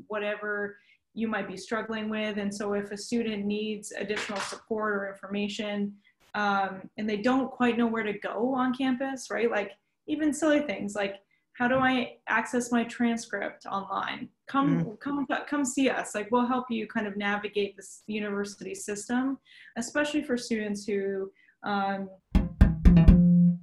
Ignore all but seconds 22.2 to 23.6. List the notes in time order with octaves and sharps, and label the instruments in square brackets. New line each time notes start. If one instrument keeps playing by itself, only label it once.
[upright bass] F3
E3
F3
E3
F3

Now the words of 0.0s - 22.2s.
whatever you might be struggling with. And so if a student needs additional support or information um, and they don't quite know where to go on campus, right? Like even silly things like, how do I access my transcript online? Come, mm. come, come see us. Like we'll help you kind of navigate this university system, especially for students who um,